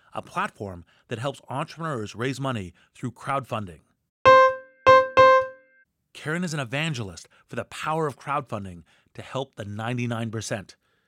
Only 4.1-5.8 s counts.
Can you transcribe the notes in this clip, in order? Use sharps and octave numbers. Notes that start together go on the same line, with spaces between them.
C5
C5
C5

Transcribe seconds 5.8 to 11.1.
Karen is an evangelist for the power of crowdfunding to help the 99%.